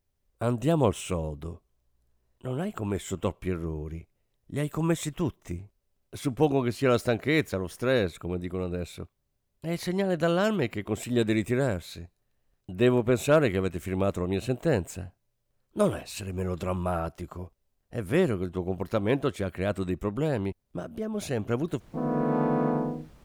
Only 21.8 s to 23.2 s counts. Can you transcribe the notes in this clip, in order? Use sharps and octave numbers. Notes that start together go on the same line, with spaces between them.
D3 D#3 F3 A3 B3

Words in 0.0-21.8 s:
Andiamo al sodo. Non hai commesso troppi errori. Li hai commessi tutti. Suppongo che sia la stanchezza, lo stress, come dicono adesso. È il segnale d'allarme che consiglia di ritirarsi. Devo pensare che avete firmato la mia sentenza. Non essere melodrammatico. È vero che il tuo comportamento ci ha creato dei problemi, ma abbiamo sempre avuto